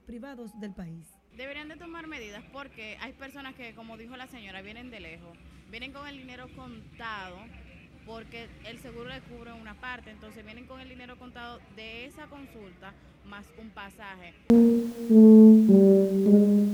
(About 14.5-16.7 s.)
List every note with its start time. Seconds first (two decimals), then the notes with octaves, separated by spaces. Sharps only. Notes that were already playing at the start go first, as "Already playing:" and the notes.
Already playing: A#3
15.10 A3
15.69 G3
16.26 G#3